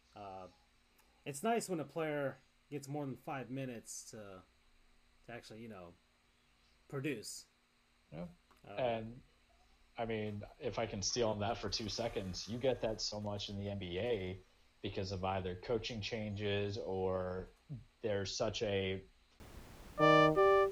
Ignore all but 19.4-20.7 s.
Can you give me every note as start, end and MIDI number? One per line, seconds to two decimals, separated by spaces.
19.99 20.31 51
19.99 20.27 74
20.37 20.68 67
20.37 20.63 74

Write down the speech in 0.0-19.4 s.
uh, it's nice when a player gets more than five minutes to to actually, you know, produce. Yeah. Uh, and I mean, if I can steal on that for two seconds, you get that so much in the NBA because of either coaching changes or there's such a